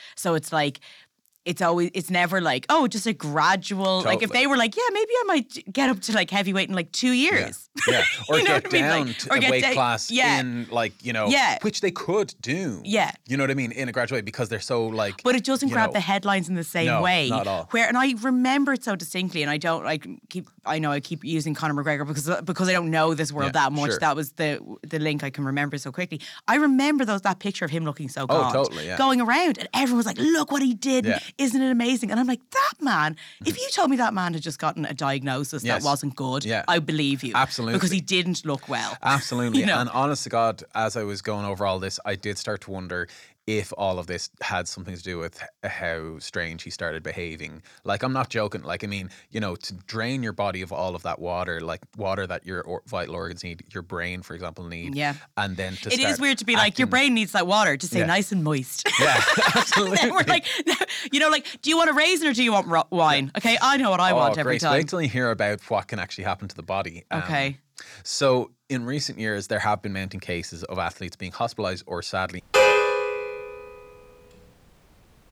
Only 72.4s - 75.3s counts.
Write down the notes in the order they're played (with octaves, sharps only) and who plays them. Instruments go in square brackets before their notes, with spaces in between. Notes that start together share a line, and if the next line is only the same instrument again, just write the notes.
[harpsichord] G#4 B4 C5 D5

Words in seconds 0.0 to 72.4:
So it's like. It's always, it's never like, oh, just a gradual. Like if they were like, yeah, maybe I might get up to like heavyweight in like two years. yeah or You know get what I mean? Like- to or a get weight down- class yeah. in like you know Yeah. which they could do Yeah. you know what i mean in a graduate way because they're so like But it doesn't grab know, the headlines in the same No, way. not at all. Where and I remember it so distinctly, and I don't like keep. I know I keep using Conor McGregor because because I don't know this world Yeah, that much. sure. That was the the link I can remember so quickly. I remember those that picture of him looking so Oh, gaunt, totally, yeah. going around, and everyone was like, "Look what he did! Yeah. Isn't it amazing?" And I'm like, "That man! If you told me that man had just gotten a diagnosis Yes. that wasn't good, Yeah. I believe you Absolutely. because he didn't look well. Absolutely. You know? And honest to God, as I was going over all this, I did start to wonder if all of this had something to do with how strange he started behaving. Like, I'm not joking. Like, I mean, you know, to drain your body of all of that water, like water that your or- vital organs need, your brain, for example, need. Yeah. And then to It is weird to be like, your brain needs that water to stay Yeah. nice and moist. Yeah, absolutely. then we're like, you know, like, do you want a raisin or do you want ro- wine? Okay, I know what I oh, want every time. Wait till you hear about what can actually happen to the body. Um, Okay. So In recent years, there have been mounting cases of athletes being hospitalized or sadly